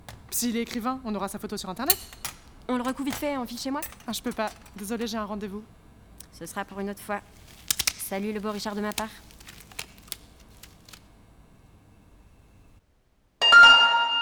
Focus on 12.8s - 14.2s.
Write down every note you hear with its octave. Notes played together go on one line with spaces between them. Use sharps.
A#5
F6
A#5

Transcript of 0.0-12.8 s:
S'il est écrivain, on aura sa photo sur internet. On le recouvre vite fait en file chez moi Ah, je peux pas. Désolé, j'ai un rendez-vous. Ce sera pour une autre fois. Salut le beau Richard de ma part.